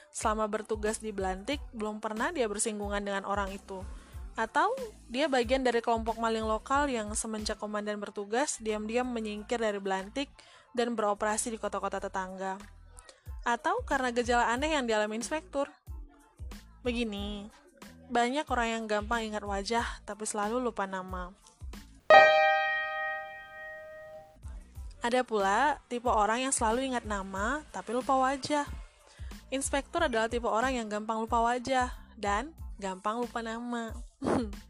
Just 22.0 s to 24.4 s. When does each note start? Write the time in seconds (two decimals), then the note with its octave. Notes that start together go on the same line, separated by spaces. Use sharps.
22.10 D#5 G5